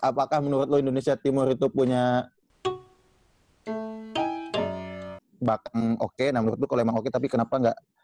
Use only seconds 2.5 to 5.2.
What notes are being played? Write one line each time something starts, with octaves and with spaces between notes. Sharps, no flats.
F#4
A3
D#4 E4 G5 G#5
F#2 G#3 D5 F7